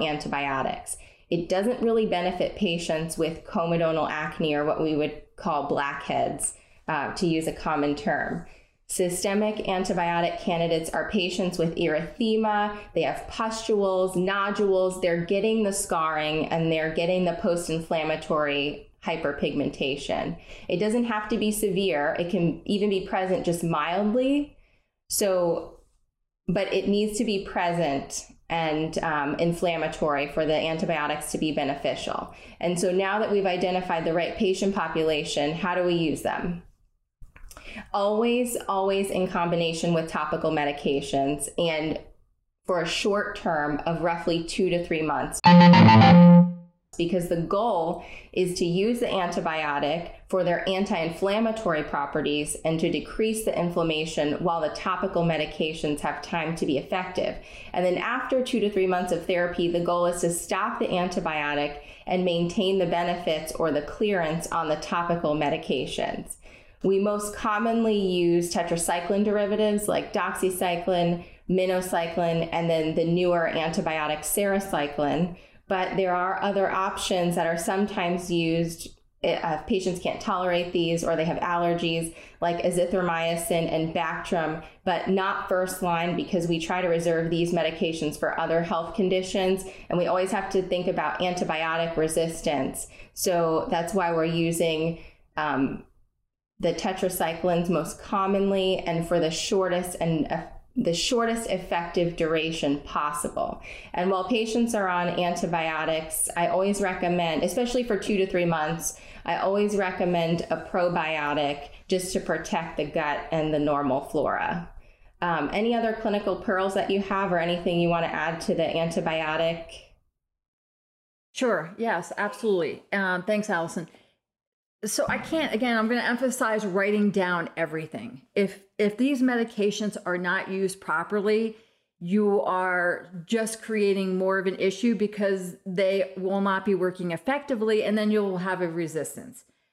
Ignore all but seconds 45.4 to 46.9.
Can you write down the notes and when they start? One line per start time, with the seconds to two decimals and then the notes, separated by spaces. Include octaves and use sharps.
45.46 F3 A5
45.61 A5
45.73 A2 A#5
45.88 A5
46.01 F3 G5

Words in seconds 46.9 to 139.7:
because the goal is to use the antibiotic for their anti inflammatory properties and to decrease the inflammation while the topical medications have time to be effective. And then after two to three months of therapy, the goal is to stop the antibiotic and maintain the benefits or the clearance on the topical medications. We most commonly use tetracycline derivatives like doxycycline, minocycline, and then the newer antibiotic sarecycline. But there are other options that are sometimes used uh, if patients can't tolerate these or they have allergies, like azithromycin and Bactrim, but not first line because we try to reserve these medications for other health conditions. And we always have to think about antibiotic resistance. So that's why we're using um, the tetracyclines most commonly and for the shortest and the shortest effective duration possible. And while patients are on antibiotics, I always recommend, especially for two to three months, I always recommend a probiotic just to protect the gut and the normal flora. Um, any other clinical pearls that you have or anything you want to add to the antibiotic? Sure. Yes, absolutely. Um, thanks, Allison so I can't again I'm going to emphasize writing down everything. If if these medications are not used properly, you are just creating more of an issue because they will not be working effectively and then you'll have a resistance.